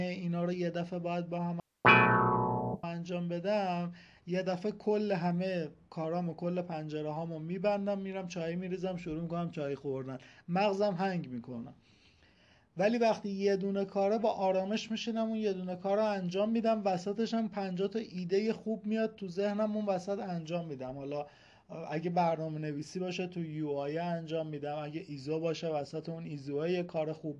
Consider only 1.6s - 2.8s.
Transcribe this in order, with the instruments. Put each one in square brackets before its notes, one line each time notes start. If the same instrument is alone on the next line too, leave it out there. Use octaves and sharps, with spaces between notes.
[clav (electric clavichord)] A#1 B2 F#3 A3 D5 G#5